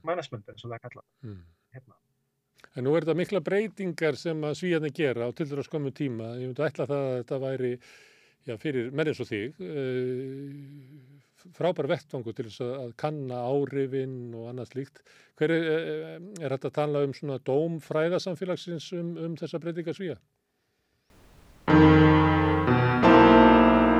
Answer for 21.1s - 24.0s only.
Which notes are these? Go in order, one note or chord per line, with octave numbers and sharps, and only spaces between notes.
F2 D#3
B2
B1 A#3 E4 C5 A5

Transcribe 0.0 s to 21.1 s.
Management eins og það er kallað. Mm. Hérna. En nú er þetta mikla breytingar sem að svíjarnir gera á til þess að skömmu tíma. Ég myndi ætla það að þetta væri já, fyrir menn eins og þig uh, frábær vettvangu til þess að kanna áhrifin og annað slíkt. Hver er, eh, er þetta að tala um svona dómfræðasamfélagsins um, um þessa breytingasvíja?